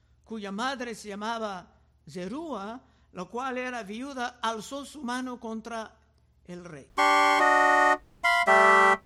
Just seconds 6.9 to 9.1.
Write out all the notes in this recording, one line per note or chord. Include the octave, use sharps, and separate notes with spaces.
D4 G4 C6 C#6
D4 F#4 D#5
F5 B5 C6
G3 A3 G4 E5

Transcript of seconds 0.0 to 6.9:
cuya madre se llamaba Zerúa, la cual era viuda, alzó su mano contra el rey.